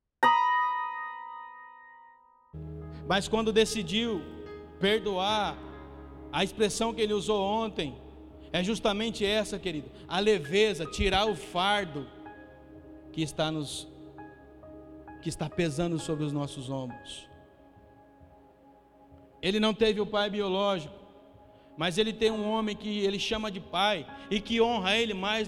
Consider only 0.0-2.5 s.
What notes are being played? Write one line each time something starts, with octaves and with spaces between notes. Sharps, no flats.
A#5 B5 D#6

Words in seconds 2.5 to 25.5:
mas quando decidiu perdoar, a expressão que ele usou ontem é justamente essa, querido, a leveza, tirar o fardo que está nos que está pesando sobre os nossos ombros. Ele não teve o pai biológico, mas ele tem um homem que ele chama de pai e que honra ele mais